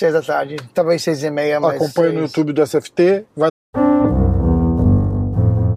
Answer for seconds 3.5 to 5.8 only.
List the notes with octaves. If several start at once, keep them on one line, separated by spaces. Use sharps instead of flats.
C4 D4
C2 F#2
E2
G1
F2 A2